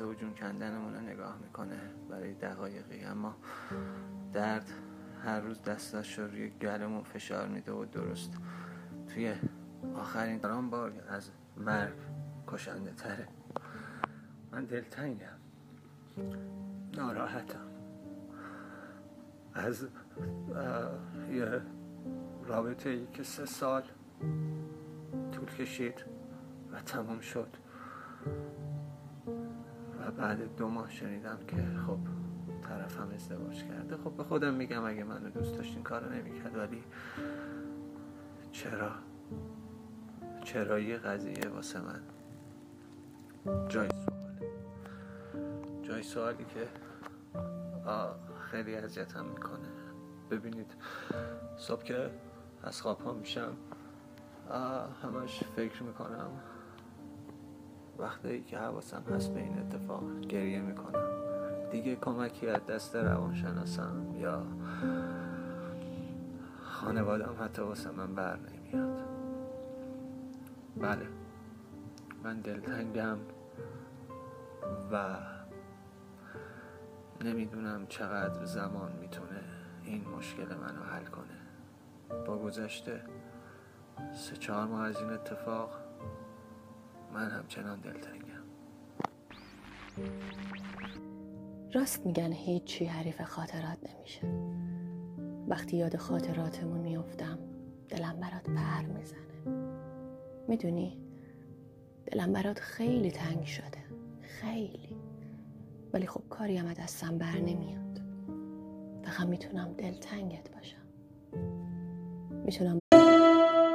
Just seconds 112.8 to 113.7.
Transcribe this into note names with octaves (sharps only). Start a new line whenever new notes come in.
E4